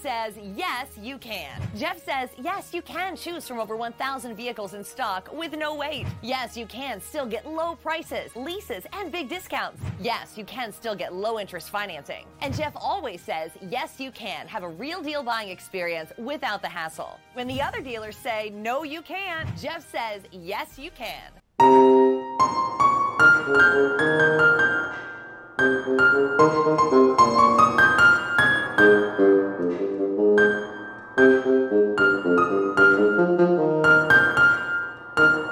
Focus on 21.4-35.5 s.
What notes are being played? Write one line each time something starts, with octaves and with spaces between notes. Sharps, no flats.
C3 A#5
C6
C#6
D#3 F6
C#3
F6
G6
C#3
D#3 G#6
G6
F6
G6
C3 G6
C3
F6
C#3
D#3 C6
D#3
C6
C3
A#2 C6
C#6
D#6
G6
F6
G#6
G#2 G6
G2
F2
G2
G2
G#2
G6
C3 G6
C3
G#2
G2 F6
F2
D#6
G2
G2 F6
G#2
F3
F3
D#3
F6
G6
F6
D#3 F6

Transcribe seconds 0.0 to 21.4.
says yes, you can. Jeff says yes, you can choose from over 1,000 vehicles in stock with no wait. Yes, you can still get low prices, leases, and big discounts. Yes, you can still get low interest financing. And Jeff always says yes, you can have a real deal buying experience without the hassle. When the other dealers say no, you can't, Jeff says yes, you can.